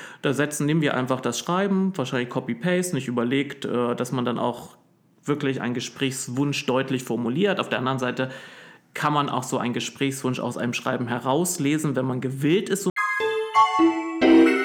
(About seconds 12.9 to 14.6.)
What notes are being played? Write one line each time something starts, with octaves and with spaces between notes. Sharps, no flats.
C6 D#6 G#6 C7
A4
F#5 A5 C#6 C7 F#7
E4
C4 E4 F#4 G4 A#4 D#5
E6 F#6 A#6 C7 C#7 E7